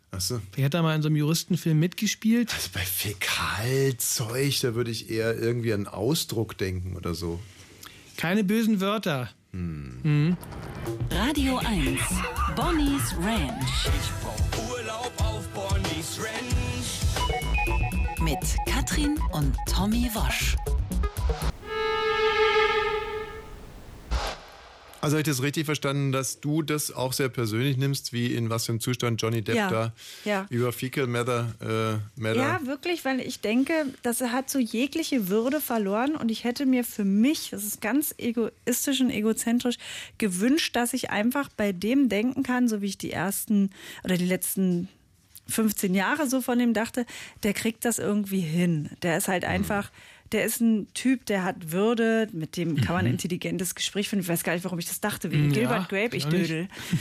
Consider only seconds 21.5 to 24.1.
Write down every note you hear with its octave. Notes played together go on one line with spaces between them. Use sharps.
G#4 A4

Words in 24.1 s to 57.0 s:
Also habe ich das richtig verstanden, dass du das auch sehr persönlich nimmst, wie in was für einem Zustand Johnny Depp Ja, da ja. über Fecal Matter, äh, Matter. Ja, wirklich, weil ich denke, dass er hat so jegliche Würde verloren und ich hätte mir für mich, das ist ganz egoistisch und egozentrisch, gewünscht, dass ich einfach bei dem denken kann, so wie ich die ersten oder die letzten 15 Jahre so von ihm dachte, der kriegt das irgendwie hin. Der ist Mhm. halt einfach, der ist ein Typ, der hat Würde, mit dem kann Mhm. man ein intelligentes Gespräch führen. Ich weiß gar nicht, warum ich das dachte, wie Ja, Gilbert Grape, ich nicht. dödel.